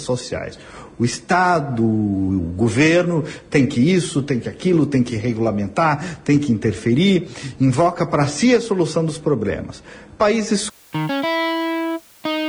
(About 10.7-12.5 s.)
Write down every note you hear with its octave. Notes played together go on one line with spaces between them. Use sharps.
D#3
C#4
E4
D#4